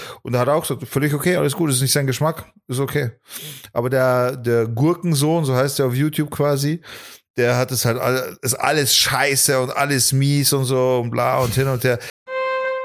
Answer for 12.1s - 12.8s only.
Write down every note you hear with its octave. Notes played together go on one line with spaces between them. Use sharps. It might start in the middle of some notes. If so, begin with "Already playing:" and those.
C5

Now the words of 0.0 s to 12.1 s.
Und da hat er auch gesagt, völlig okay, alles gut, ist nicht sein Geschmack, ist okay. Aber der, der Gurkensohn, so heißt der auf YouTube quasi, der hat es halt, ist alles scheiße und alles mies und so und bla und hin und her.